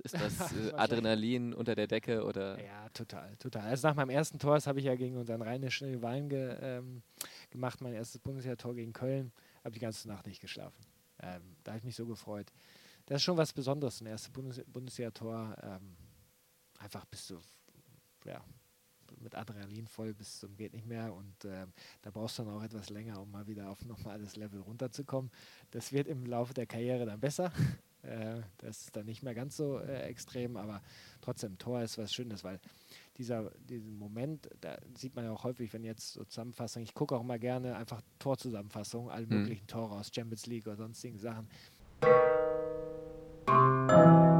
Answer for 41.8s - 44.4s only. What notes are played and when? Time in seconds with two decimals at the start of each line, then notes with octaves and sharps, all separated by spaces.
42.02 D#3 B4 C#6 B6
43.48 C3 C6 C#6
43.89 E3 F#3 C5 D#5 E6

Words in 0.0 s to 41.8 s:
Ist das äh, Adrenalin unter der Decke oder? Ja, total, total. Also nach meinem ersten Tor, das habe ich ja gegen unseren rheinischen Rivalen ge, ähm, gemacht, mein erstes Bundesliga-Tor gegen Köln, habe die ganze Nacht nicht geschlafen. Ähm, da habe ich mich so gefreut das ist schon was Besonderes, ein erstes Bundes Bundesjahr-Tor. Ähm, einfach bist du ja, mit Adrenalin voll bis zum geht nicht mehr und ähm, da brauchst du dann auch etwas länger, um mal wieder auf normales Level runterzukommen. Das wird im Laufe der Karriere dann besser. Äh, das ist dann nicht mehr ganz so äh, extrem, aber trotzdem, Tor ist was Schönes, weil dieser diesen Moment, da sieht man ja auch häufig, wenn jetzt so Zusammenfassungen, ich gucke auch mal gerne einfach Torzusammenfassungen, alle mhm. möglichen Tore aus Champions League oder sonstigen Sachen,